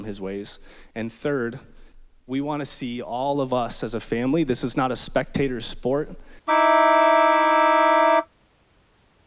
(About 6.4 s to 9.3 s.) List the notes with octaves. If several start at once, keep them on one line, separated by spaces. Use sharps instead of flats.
D#4 E4 E5 D6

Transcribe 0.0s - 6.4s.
His ways. And third, we want to see all of us as a family. This is not a spectator sport.